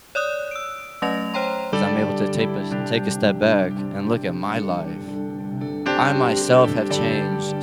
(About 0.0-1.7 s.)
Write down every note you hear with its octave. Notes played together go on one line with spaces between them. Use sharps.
C#5 D5 D#6 F#6
E6 D7
F#3 A3 C#4 D#5 A#6 F7
C5 C#5 G5 A#5 C6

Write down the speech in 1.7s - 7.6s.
I'm able to take a, take a step back and look at my life. I myself have changed